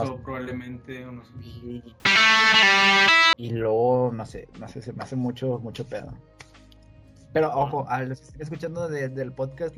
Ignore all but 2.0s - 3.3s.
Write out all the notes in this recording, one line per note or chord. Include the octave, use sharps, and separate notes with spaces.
G3
A3
A3
G3
E4